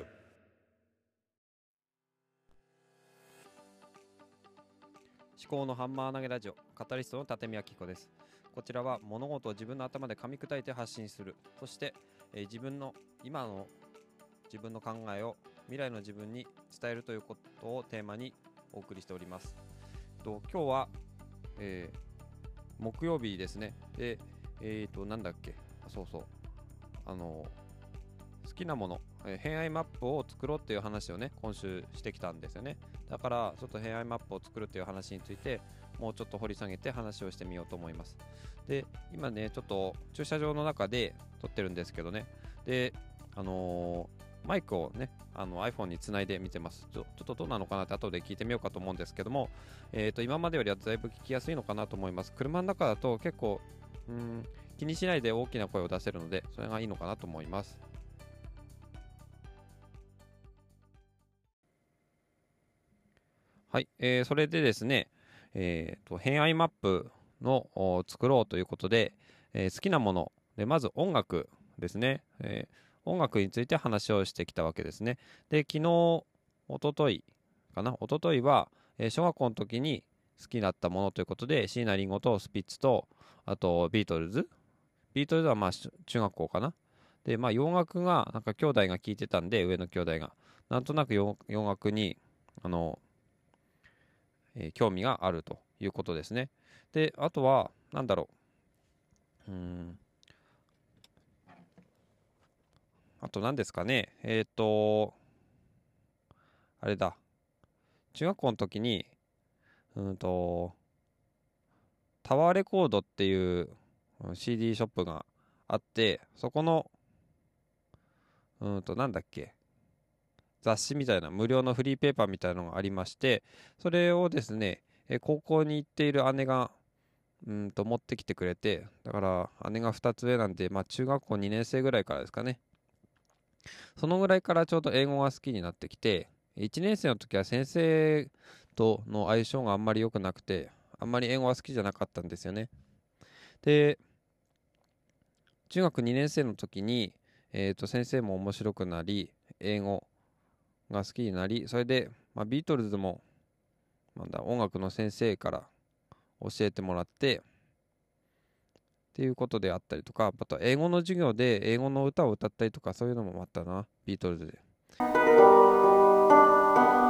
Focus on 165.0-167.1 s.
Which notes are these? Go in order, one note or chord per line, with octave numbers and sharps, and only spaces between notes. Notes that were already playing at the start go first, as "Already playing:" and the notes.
Already playing: B3 D#4
B4
A#4
G3 B4
G3
D4
B3